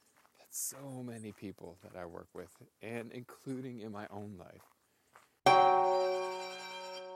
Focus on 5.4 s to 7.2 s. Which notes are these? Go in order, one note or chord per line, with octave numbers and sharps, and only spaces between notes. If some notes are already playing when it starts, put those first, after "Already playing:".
F#3 G5